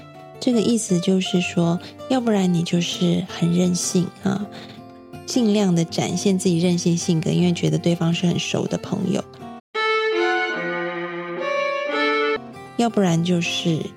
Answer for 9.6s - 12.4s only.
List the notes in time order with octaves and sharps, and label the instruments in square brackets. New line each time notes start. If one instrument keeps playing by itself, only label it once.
[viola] A4
F4 F#5
F3
C#5 D5
D4 A4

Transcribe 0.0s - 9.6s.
这个意思就是说，要不然你就是很任性啊，尽量的展现自己任性性格，因为觉得对方是很熟的朋友；